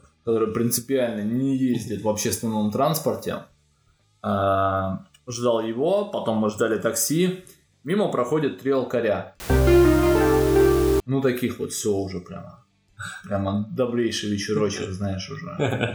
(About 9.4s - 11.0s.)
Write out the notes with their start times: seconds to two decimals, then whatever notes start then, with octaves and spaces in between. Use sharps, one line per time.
9.49 C2 C3 G3 G4
9.67 F4
9.85 D#4
10.03 F4
10.15 A4
10.20 G4
10.56 G4